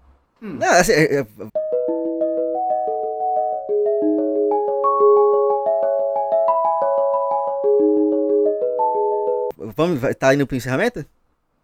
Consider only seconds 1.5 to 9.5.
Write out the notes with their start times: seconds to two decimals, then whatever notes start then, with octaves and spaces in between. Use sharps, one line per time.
1.55 D#5
1.72 B4
1.88 E4
2.05 E4
2.21 D#5
2.37 B4
2.55 F#5
2.70 D#5
2.87 A4
3.03 A4
3.20 F#5
3.36 D#5
3.52 C#5
3.69 G#4
3.86 E5
4.02 D#4
4.18 C#5
4.35 G#4
4.51 G#5
4.68 C#5
4.84 C#6
5.00 G#4
5.17 G#5
5.33 C#5
5.50 G#5
5.66 E5
5.83 C#5
5.99 C#5
6.16 G#5
6.32 E5
6.48 B5
6.65 G#5
6.82 C#5
6.98 C#5
7.14 B5
7.31 G#5
7.47 C#5
7.64 G#4
7.80 D#4
7.97 D#4
8.12 C#5
8.29 G#4
8.46 D#5
8.62 B4
8.79 A5
8.95 G#4
9.12 D#5
9.27 B4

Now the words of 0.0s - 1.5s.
Não, assim, é,